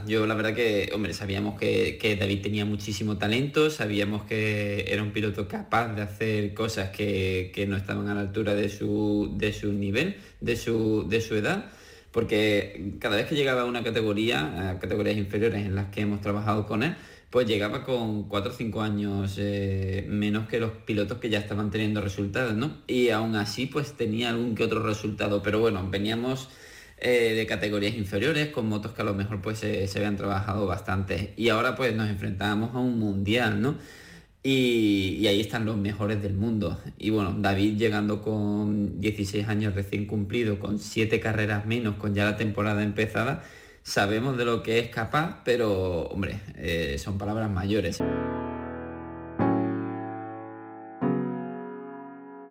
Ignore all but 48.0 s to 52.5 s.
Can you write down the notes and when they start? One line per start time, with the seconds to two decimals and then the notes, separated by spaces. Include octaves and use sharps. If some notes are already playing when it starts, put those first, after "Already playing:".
Already playing: E2 B2 A3 C#4 E4
49.39 A2 F#3 C#4
51.01 C#3 F#3 B3